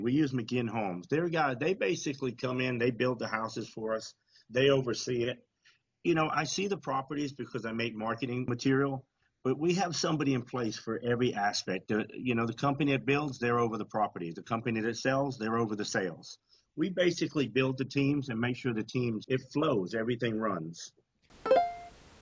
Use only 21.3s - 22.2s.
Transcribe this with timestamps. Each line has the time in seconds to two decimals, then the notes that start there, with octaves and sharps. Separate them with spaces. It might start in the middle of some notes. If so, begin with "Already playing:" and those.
21.46 A4
21.51 C5
21.56 F5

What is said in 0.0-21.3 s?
We use McGinn Homes. They're guys. They basically come in. They build the houses for us. They oversee it. You know, I see the properties because I make marketing material, but we have somebody in place for every aspect. You know, the company that builds, they're over the property. The company that sells, they're over the sales. We basically build the teams and make sure the teams it flows, everything runs.